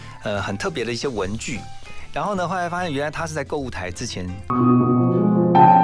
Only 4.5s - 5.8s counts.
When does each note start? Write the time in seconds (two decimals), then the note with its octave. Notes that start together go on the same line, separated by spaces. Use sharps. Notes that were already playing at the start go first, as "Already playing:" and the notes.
Already playing: B2 C#6 D#6
4.61 B2
4.81 B2
4.99 F3
5.17 G#3
5.36 F3
5.55 C#3 G5 A5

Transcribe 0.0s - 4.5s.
呃很特别的一些文具。然后呢，后来发现原来他是在购物台之前